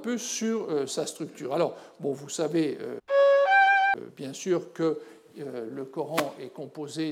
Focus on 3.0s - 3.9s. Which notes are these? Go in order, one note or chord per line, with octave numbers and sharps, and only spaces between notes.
C#5
G5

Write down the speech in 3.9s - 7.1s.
bien sûr que euh, le Coran est composé